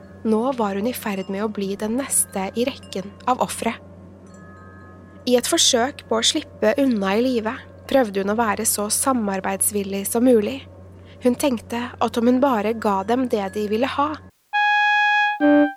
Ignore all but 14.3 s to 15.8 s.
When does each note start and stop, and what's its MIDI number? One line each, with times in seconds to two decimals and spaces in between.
14.54 15.34 80
15.41 15.63 62
15.41 15.70 79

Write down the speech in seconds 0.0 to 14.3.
Nå var hun i ferd med å bli den neste i rekken av ofre. I et forsøk på å slippe unna i live prøvde hun å være så samarbeidsvillig som mulig. Hun tenkte at om hun bare ga dem det de ville ha,